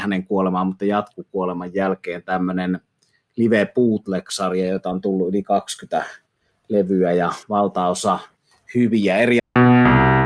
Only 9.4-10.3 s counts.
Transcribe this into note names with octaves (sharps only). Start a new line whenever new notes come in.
B2
C2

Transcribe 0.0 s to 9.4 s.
hänen kuolemaan, mutta jatkuu kuoleman jälkeen tämmöinen live bootleg-sarja, jota on tullut yli 20 levyä ja valtaosa hyviä. Eri